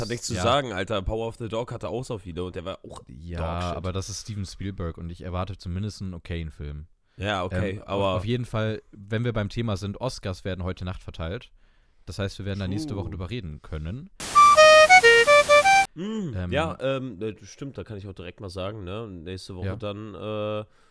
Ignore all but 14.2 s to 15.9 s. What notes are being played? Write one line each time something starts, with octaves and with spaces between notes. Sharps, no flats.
D6
D#5
F#5
A#4
D5
D5
G5